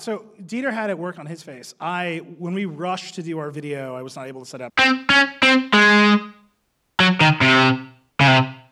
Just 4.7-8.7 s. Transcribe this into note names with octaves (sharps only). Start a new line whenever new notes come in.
C4
C#4
C4
G#3
F#3
D#3
C3
C#3
C3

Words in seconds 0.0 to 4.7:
So Dieter had it work on his face. I when we rushed to do our video, I was not able to set up